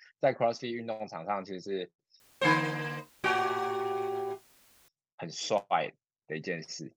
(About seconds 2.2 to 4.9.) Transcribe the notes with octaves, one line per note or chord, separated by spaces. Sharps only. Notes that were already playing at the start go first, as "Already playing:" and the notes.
D3 A#3 C5
A2 F#4 G4